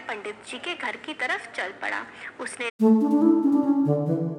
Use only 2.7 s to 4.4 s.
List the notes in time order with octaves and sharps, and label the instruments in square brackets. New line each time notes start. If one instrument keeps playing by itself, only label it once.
[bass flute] A3
D4
D4
E4
C#4
D4
C#4
D3
E3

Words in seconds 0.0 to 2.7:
पंडित जी के घर की तरफ़ चल पड़ा। उसने